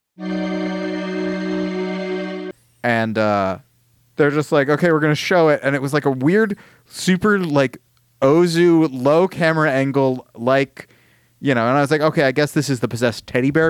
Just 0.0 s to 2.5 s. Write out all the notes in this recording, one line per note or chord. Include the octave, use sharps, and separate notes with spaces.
F#3 D#4 F#4 D5 G6 C7